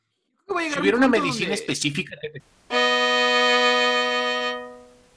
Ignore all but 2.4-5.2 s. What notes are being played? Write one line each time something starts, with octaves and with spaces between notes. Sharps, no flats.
B3 D#5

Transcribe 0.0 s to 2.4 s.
Si hubiera una medicina específica que te